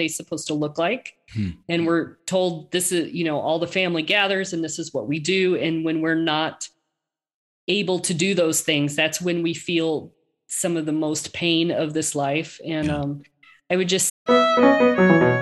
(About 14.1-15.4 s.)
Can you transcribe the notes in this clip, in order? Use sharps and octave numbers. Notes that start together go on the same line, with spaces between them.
B3 E5
B3
C#4 D#5
B3
F#3 C#5
E3
B2